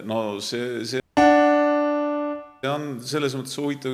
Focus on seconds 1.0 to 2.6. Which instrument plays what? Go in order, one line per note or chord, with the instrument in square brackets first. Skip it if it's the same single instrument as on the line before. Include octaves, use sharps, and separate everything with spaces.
[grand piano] D4 F#5